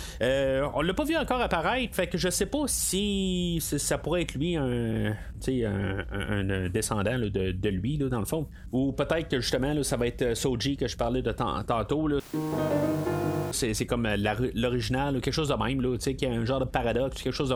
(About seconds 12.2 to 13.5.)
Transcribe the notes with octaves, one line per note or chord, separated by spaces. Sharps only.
D#3
G1
D#4
G1 D4
D#4
D#3
G1 F4
D#3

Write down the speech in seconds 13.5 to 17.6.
C'est comme euh, l'original, quelque chose de même, là, qui a un genre de paradoxe, quelque chose de